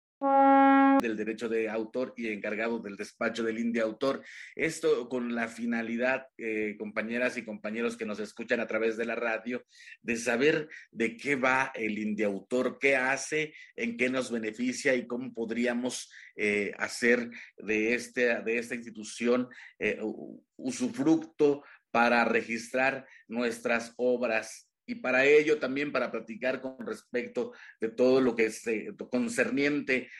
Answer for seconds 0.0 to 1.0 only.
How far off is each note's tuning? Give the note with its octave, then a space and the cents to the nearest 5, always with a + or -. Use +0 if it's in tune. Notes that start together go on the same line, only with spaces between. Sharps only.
C#4 -25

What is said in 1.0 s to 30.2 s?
del Derecho de Autor y encargado del despacho del India Autor. Esto con la finalidad, compañeras y compañeros que nos escuchan a través de la radio, de saber de qué va el India Autor, qué hace, en qué nos beneficia y cómo podríamos eh, hacer de, este, de esta institución eh, usufructo para registrar nuestras obras y para ello también para platicar con respecto de todo lo que es eh, concerniente